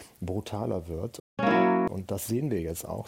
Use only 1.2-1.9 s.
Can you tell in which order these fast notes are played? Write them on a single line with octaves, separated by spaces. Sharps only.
C#4 A#3 E4 F#3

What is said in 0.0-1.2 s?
brutaler wird.